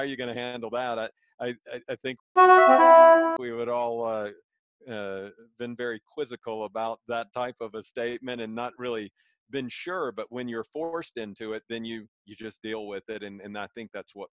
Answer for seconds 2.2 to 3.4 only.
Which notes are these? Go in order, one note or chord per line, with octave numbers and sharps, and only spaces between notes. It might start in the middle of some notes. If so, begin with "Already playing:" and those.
F#4
F#4
E5
C4
E4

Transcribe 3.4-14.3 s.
we would all uh, uh, been very quizzical about that type of a statement and not really been sure but when you're forced into it then you you just deal with it. And, and i think that's what